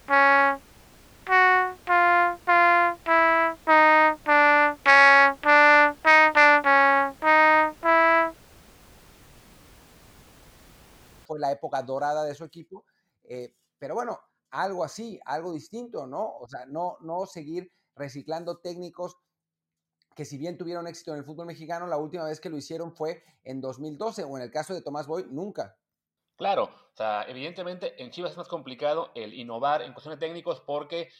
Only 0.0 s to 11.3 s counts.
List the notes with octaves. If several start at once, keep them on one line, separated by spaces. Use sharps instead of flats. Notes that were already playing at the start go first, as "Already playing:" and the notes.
C#4
F#4
F4
F4
E4
D#4
D4
C#4
D4
D#4
D4
C#4
D#4
E4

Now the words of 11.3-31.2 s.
fue la época dorada de su equipo, eh, pero bueno, algo así, algo distinto, ¿no? O sea, no, no seguir reciclando técnicos que si bien tuvieron éxito en el fútbol mexicano, la última vez que lo hicieron fue en 2012 o en el caso de Tomás Boy, nunca. Claro, o sea, evidentemente en Chivas es más complicado el innovar en cuestiones técnicos porque